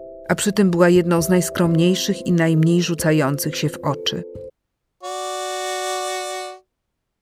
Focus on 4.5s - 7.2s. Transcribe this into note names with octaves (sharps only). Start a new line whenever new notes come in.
F#4 D5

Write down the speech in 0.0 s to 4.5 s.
a przy tym była jedną z najskromniejszych i najmniej rzucających się w oczy.